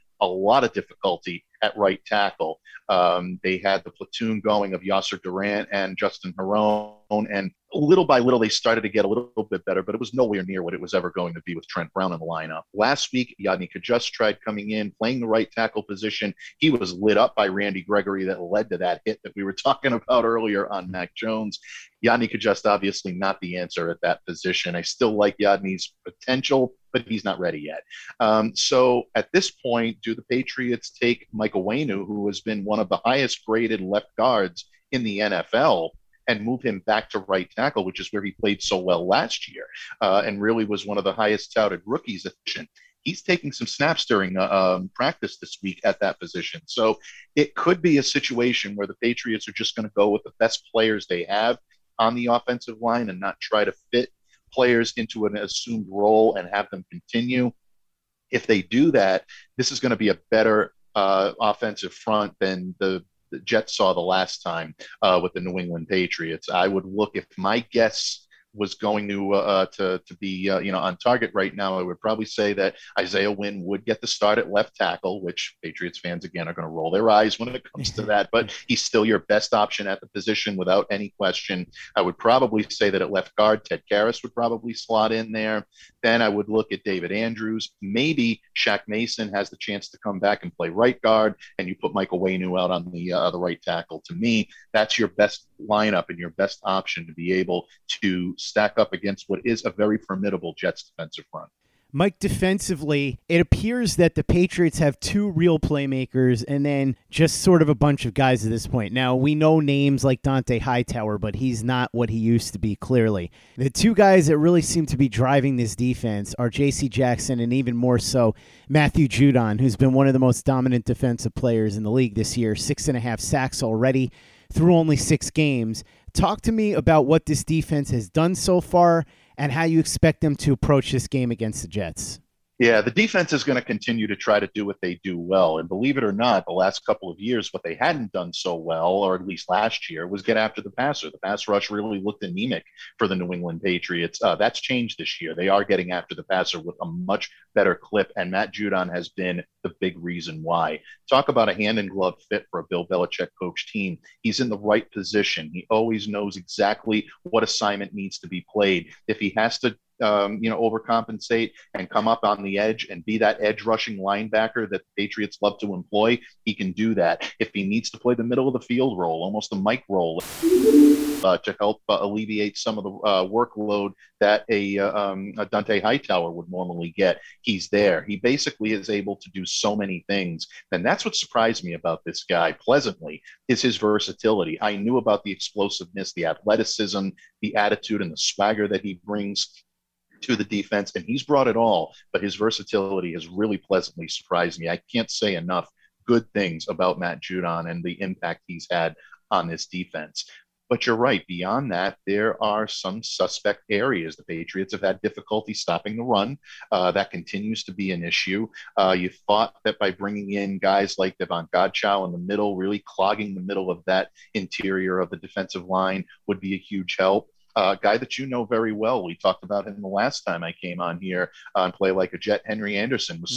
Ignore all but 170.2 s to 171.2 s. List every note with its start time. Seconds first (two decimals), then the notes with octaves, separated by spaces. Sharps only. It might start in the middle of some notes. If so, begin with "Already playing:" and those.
170.42 E4
170.50 F#4
170.57 C4
170.65 A4
170.72 D4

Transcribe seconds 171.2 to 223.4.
uh, to help uh, alleviate some of the uh, workload that a, uh, um, a Dont'a Hightower would normally get, he's there. He basically is able to do so many things. And that's what surprised me about this guy pleasantly is his versatility. I knew about the explosiveness, the athleticism, the attitude, and the swagger that he brings to the defense, and he's brought it all. But his versatility has really pleasantly surprised me. I can't say enough good things about Matt Judon and the impact he's had on this defense. But you're right. Beyond that, there are some suspect areas. The Patriots have had difficulty stopping the run. Uh, that continues to be an issue. Uh, you thought that by bringing in guys like Davon Godchaux in the middle, really clogging the middle of that interior of the defensive line would be a huge help a guy that you know very well. We talked about him the last time I came on here on Play Like a Jet. Henry Anderson was mm-hmm.